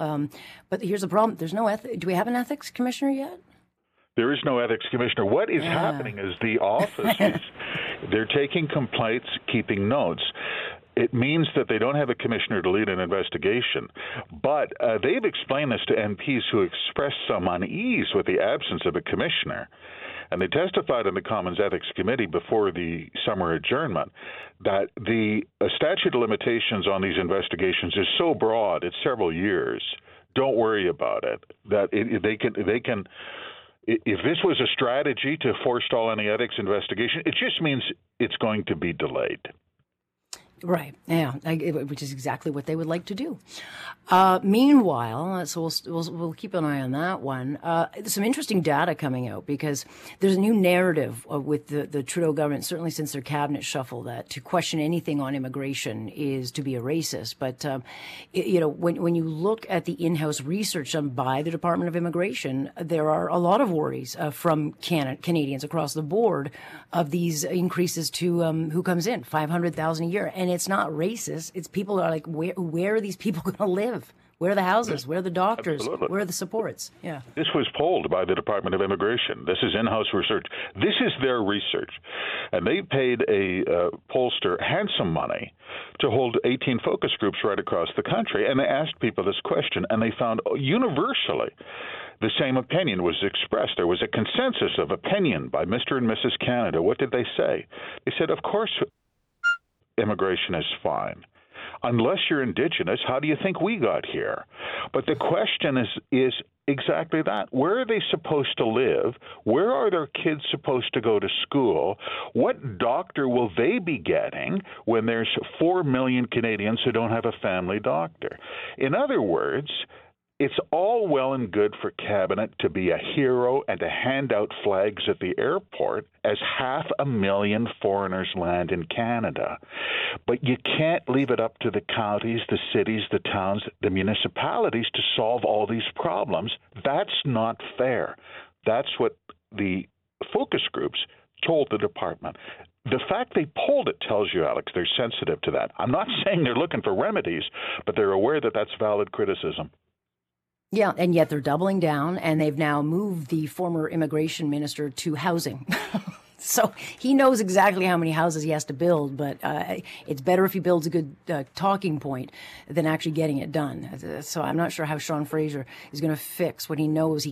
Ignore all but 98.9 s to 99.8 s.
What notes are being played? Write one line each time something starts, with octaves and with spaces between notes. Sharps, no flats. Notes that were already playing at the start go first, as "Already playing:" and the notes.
F6